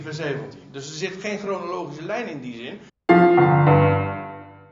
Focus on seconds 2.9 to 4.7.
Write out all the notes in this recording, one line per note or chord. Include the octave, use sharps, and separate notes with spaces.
F3 F5
G1
G2